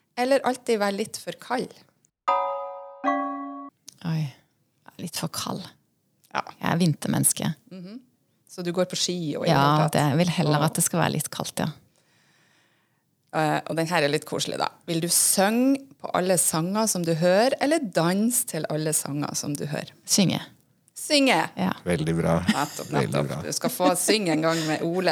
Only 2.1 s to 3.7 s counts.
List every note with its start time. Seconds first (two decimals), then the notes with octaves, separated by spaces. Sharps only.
2.28 C#5 F#5 G#5 A#5 B5 D#6
3.04 C#4 D5 F5 C#6